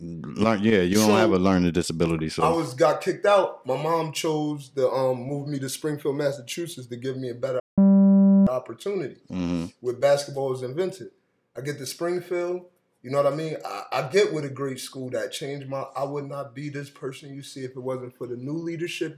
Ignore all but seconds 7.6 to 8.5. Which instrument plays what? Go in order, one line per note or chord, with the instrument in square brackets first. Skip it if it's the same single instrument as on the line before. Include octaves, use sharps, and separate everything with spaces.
[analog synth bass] G3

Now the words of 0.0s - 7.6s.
Learn, yeah, you don't have a learning disability, so I was got kicked out. My mom chose to um, move me to Springfield, Massachusetts, to give me a better